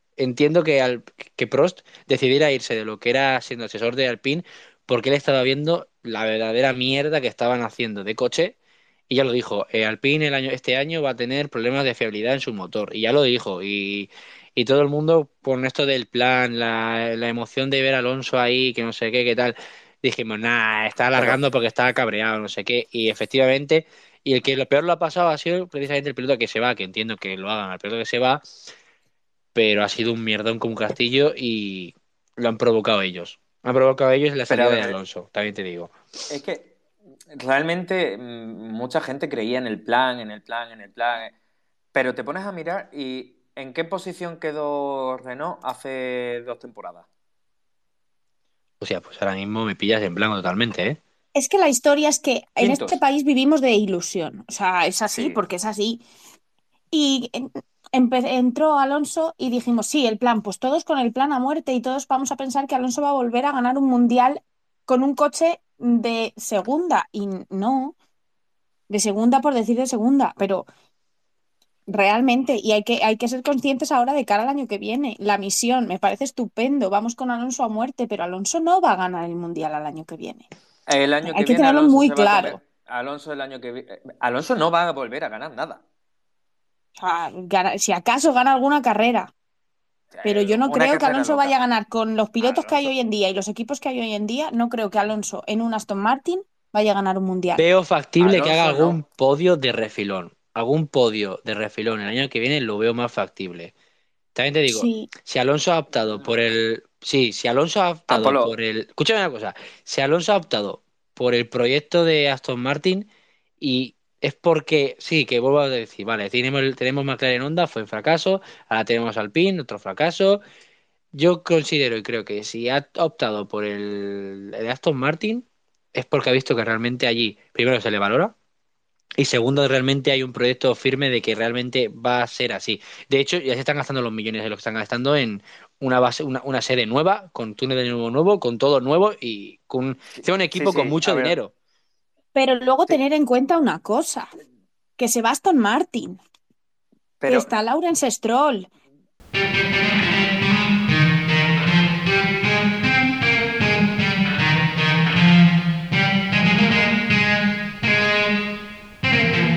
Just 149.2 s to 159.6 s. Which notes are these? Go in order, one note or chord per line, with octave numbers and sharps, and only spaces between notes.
G3
G3
G3
G#3
F3
G3
G3
G#3
D#3
D#3
F3
G3
G#3
C4
A#3
G#3
G3
D#3
D#3
F3
G3
G#3
G#3
A#3
G#3
G#3
A#3
G#3
C4
A#3
F3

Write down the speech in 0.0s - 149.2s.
entiendo que, Al- que Prost decidiera irse de lo que era siendo asesor de Alpine porque él estaba viendo la verdadera mierda que estaban haciendo de coche y ya lo dijo, eh, Alpine el año, este año va a tener problemas de fiabilidad en su motor y ya lo dijo y, y todo el mundo con esto del plan, la, la emoción de ver Alonso ahí, que no sé qué, qué tal, dijimos, nah, está alargando porque estaba cabreado, no sé qué, y efectivamente, y el que lo peor lo ha pasado ha sido precisamente el piloto que se va, que entiendo que lo hagan al piloto que se va, pero ha sido un mierdón como un castillo y lo han provocado ellos. Han provocado ellos en la Pero, salida de Alonso, también te digo. Es que realmente mm, mucha gente creía en el plan, en el plan, en el plan. eh, Pero te pones a mirar y ¿en qué posición quedó Renault hace dos temporadas? O sea, pues ahora mismo me pillas en blanco totalmente, ¿eh? Es que la historia es que en Quintos. este país vivimos de ilusión. O sea, es así Sí. porque es así. Y entró Alonso y dijimos, sí, el plan, pues todos con el plan a muerte y todos vamos a pensar que Alonso va a volver a ganar un mundial con un coche de segunda. Y no, de segunda por decir de segunda, pero realmente, y hay que, hay que ser conscientes ahora de cara al año que viene. La misión me parece estupendo, vamos con Alonso a muerte, pero Alonso no va a ganar el mundial al año que viene. El año Hay que que viene tenerlo Alonso muy claro. Alonso el año que eh, Alonso no va a volver a ganar nada. Si acaso gana alguna carrera. Pero yo no creo que Alonso vaya a ganar con los pilotos que hay hoy en día y los equipos que hay hoy en día. No creo que Alonso en un Aston Martin vaya a ganar un mundial. Veo factible que haga algún podio de refilón. Algún podio de refilón el año que viene lo veo más factible. También te digo, si Alonso ha optado por el. Sí, si Alonso ha optado por el. Escúchame una cosa. Si Alonso ha optado por el proyecto de Aston Martin y es porque, sí, que vuelvo a decir, vale, tenemos, tenemos McLaren Honda, fue un fracaso, ahora tenemos Alpine, otro fracaso. Yo considero y creo que si ha optado por el, el Aston Martin es porque ha visto que realmente allí, primero, se le valora, y segundo, realmente hay un proyecto firme de que realmente va a ser así. De hecho, ya se están gastando los millones de lo que están gastando en una base, una, una sede nueva, con túnel de nuevo nuevo, con todo nuevo y con un equipo con mucho dinero. Pero luego tener en cuenta una cosa, que Sebastian Martin, que está Lawrence Stroll,